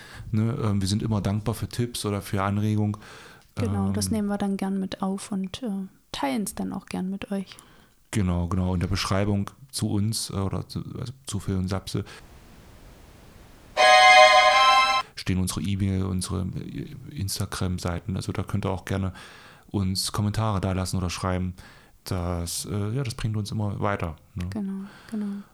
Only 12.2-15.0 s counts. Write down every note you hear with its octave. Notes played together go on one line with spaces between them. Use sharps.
D#5 F#5 C6 D#6 G#6 C7
G5 C6 E6